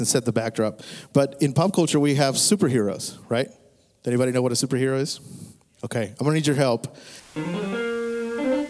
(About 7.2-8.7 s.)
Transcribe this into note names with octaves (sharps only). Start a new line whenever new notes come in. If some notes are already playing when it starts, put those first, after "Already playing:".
D#3
F3
G#3
G3
A#3
D4
C4
D4